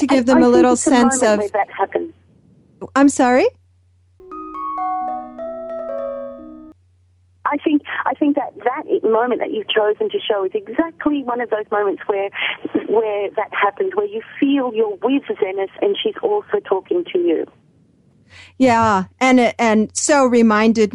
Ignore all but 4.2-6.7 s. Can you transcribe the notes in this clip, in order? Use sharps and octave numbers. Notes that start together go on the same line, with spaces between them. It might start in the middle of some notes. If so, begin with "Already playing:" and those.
Already playing: F#4
D#4 D#6
D#4 C#6
D#4 F#5
B3
D#5
B3
E5
F#4
B3 E5
D#5
B3 C#5
D#5
B3
D#4